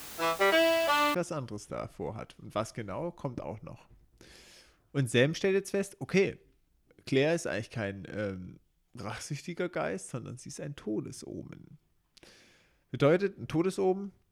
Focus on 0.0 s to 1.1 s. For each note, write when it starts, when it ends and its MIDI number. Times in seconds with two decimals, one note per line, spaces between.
0.18 0.30 52
0.38 0.50 55
0.51 0.83 64
0.86 1.11 62